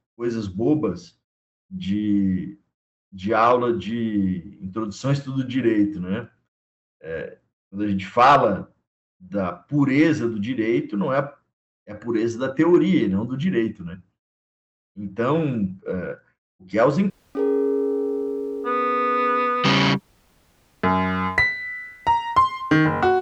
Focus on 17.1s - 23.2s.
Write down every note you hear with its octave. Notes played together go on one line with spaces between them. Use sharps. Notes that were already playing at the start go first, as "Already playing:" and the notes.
C#4 G#4 A#4
B3
C#3 G3
F#2
B6
A#5
C6
D#3
F#1
F#4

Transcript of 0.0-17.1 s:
coisas bobas de, de aula de introdução ao estudo do direito. Né? É, quando a gente fala da pureza do direito, não é, é a pureza da teoria, não do direito. Né? Então, é, O Kelsen